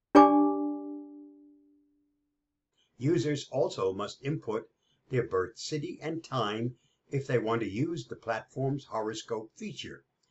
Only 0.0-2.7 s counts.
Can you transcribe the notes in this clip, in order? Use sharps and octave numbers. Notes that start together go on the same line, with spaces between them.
D4 G4 D5 G#5 A5 D6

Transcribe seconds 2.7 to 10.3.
Users also must input their birth city and time if they want to use the platform's horoscope feature.